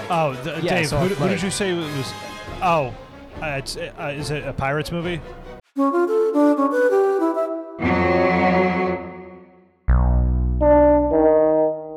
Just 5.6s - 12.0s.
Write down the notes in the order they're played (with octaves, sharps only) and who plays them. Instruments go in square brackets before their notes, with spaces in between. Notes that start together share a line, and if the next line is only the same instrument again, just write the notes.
[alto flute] C#4
F4
A4
D4
C#4
B4
G4
E4
E5
[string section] F2 F#3
[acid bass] B1
[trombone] D4
D#3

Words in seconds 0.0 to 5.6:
oh, th- Yeah, Dave, so who, did- who did you say it was? Oh, uh, it's uh, is it a Pirates movie?